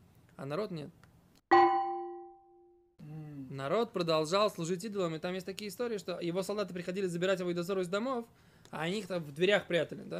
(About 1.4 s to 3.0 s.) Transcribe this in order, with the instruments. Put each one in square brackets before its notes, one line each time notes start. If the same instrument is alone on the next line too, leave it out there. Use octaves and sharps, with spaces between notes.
[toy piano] F4 G5 C6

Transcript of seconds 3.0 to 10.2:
Народ продолжал служить идолам, и там есть такие истории, что его солдаты приходили забирать его дозору из домов, а они их там в дверях прятали, да.